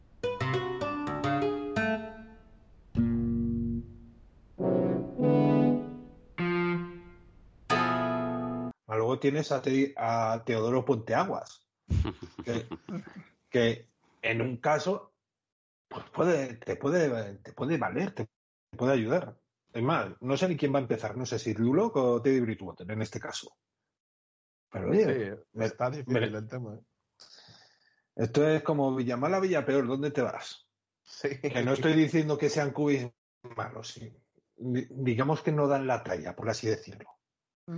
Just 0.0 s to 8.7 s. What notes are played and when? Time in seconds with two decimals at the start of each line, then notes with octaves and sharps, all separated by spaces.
0.24 B4
0.40 C3
0.54 F#4
0.81 D4
1.07 D2
1.24 C#3
1.42 G#4
1.76 A3
2.95 F#1 A#2 A#3
4.59 A#1 C3 E3 F#3
5.19 D3 E3 G#3 B3
6.39 F3
7.70 B2 F3 B3 E4 G#4 A4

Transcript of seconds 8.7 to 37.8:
Luego tienes a, Te- a Teodoro Ponteaguas, que, que en un caso pues puede, te, puede, te puede valer, te puede ayudar. Es más, no sé ni quién va a empezar, no sé si Lock o Teddy Bridgewater en este caso. Pero oye, Sí, me- está difícil me- el tema. ¿eh? esto es como Villamala, Villapeor, ¿dónde te vas? Sí. Que no estoy diciendo que sean cubis malos, sí. Digamos que no dan la talla, por así decirlo.